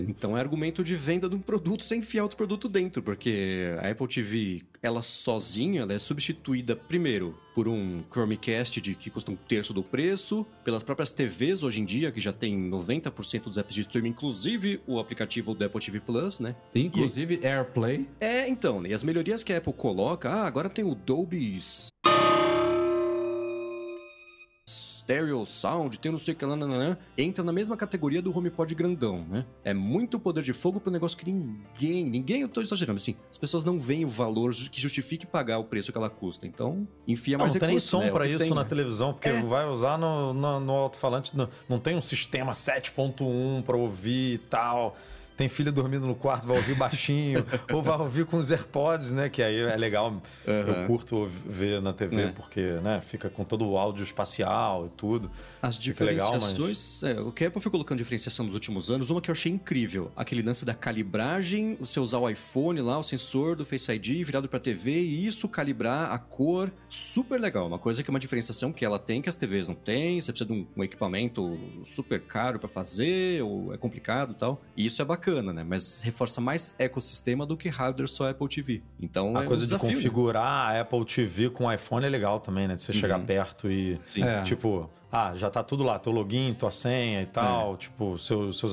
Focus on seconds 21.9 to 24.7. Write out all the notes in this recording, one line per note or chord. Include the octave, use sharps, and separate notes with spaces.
F4 D5 D#5 D#6